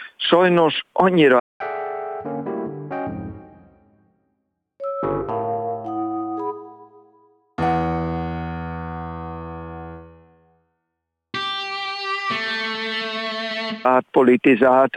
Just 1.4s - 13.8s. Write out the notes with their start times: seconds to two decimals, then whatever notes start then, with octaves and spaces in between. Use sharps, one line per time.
1.60 G#4 A4 D5 E5 F#5 G5
2.25 D3 A#3 C#4
2.46 G3 A3 A#3 E4 F#4 G4
2.66 D3
2.91 C#4 F#4 D#5 G5
3.07 C2 F2 G#2
4.80 C#5 E6
5.03 G1 C#3
5.29 A2 A#4 F5
5.84 E4 F#5 D#6
6.37 G#4 F#5 B5
7.58 E2 F#5
11.35 G4
12.30 A3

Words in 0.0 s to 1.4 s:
Sajnos annyira